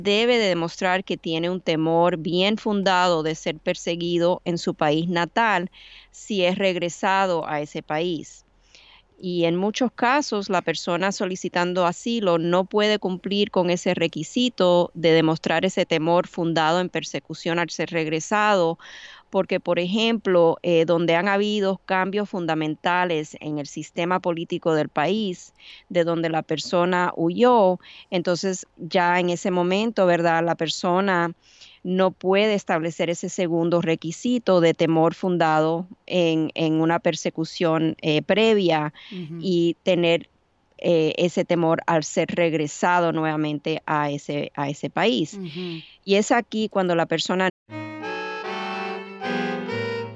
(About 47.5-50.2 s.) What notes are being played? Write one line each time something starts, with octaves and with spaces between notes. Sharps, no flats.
A2 D#4
F#3 A4 G#5
F#3 G3 A3 G4 A4
F3 G3 B3 G#4 C5 G5
A2 A#4 B4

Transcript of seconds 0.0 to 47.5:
debe de demostrar que tiene un temor bien fundado de ser perseguido en su país natal si es regresado a ese país y en muchos casos la persona solicitando asilo no puede cumplir con ese requisito de demostrar ese temor fundado en persecución al ser regresado, porque por ejemplo, eh, donde han habido cambios fundamentales en el sistema político del país, de donde la persona huyó, entonces ya en ese momento, ¿verdad? La persona no puede establecer ese segundo requisito de temor fundado en, una persecución eh, previa y tener eh, ese temor al ser regresado nuevamente a ese, a ese país. Y es aquí cuando la persona